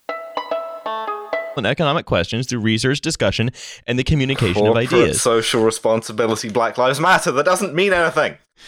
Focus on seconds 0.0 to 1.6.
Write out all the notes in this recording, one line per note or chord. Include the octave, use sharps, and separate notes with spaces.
E5
B5
E5
A3
G#4
E5